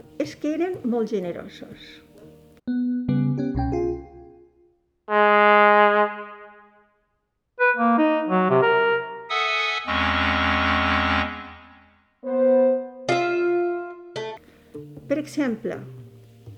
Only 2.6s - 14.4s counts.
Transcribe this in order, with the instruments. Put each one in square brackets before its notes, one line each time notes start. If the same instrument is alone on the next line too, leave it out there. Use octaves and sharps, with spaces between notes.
[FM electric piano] B3
C#3 G3 B3
B3 C#4 G4
C2 B2 C#4 G5
F4 G#4
[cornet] G#3
[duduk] B4
A#3
D#4
F#3
C3
A#4
[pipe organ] A4 E5 F#5 G#5 D#6 E6
E2 G#3 C4 C#4 C#6
[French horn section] B3 C5
[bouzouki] F4 E5
A3